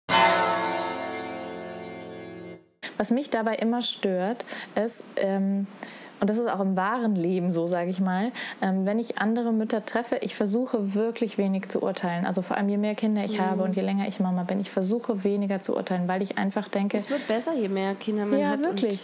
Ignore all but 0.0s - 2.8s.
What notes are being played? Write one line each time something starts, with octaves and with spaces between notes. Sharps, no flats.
F2 A2 F#3